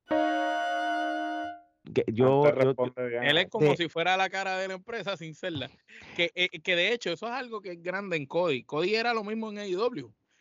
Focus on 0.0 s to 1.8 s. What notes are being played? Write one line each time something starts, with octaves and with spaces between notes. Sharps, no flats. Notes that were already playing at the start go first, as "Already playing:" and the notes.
D#4 C#5 D#5 F5 F#6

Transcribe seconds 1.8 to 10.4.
yo, él es como si fuera la cara de la empresa sin serla. Que, eh, que de hecho, eso es algo que es grande en Cody. Cody era lo mismo en AEW.